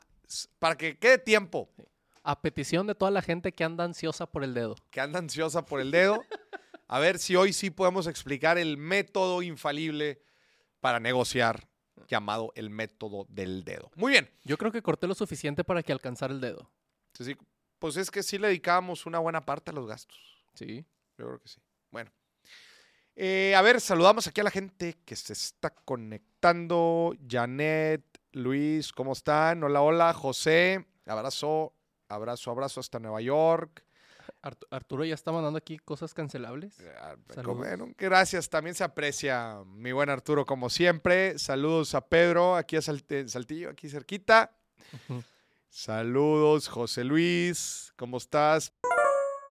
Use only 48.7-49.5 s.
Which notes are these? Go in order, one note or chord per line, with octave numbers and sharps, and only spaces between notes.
B4
F5
D5
C#5